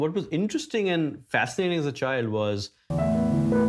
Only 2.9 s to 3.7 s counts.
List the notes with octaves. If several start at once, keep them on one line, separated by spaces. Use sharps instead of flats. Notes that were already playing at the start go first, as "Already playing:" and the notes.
Already playing: E2
A2 E5
B3
E3
A2
B4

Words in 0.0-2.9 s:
what was interesting and fascinating as a child was